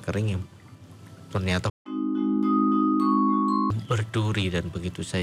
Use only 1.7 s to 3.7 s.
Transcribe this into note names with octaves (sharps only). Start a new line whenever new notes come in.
G#3 C4 D#4 F#4
G#3 C4 D#4 F#4
G#3 C4 D#4 F#4 D#6
G#3 C4 D#4 F#4
G#3 C4 D#4 F#4 C#6
G#3 C4 D#4 F#4
C6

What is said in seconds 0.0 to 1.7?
kering yang ternyata